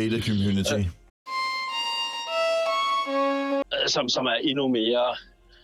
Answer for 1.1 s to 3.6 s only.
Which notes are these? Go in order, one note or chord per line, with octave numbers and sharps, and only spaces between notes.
C6
A#5
E5
C#6
C#4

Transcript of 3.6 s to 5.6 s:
som, som er endnu mere